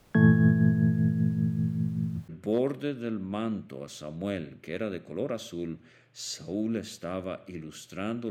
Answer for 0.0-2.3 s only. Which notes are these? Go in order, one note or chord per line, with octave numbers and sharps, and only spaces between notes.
G2 A#2 E3 A3 G#6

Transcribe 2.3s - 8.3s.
borde del manto a Samuel, que era de color azul, Saúl estaba ilustrando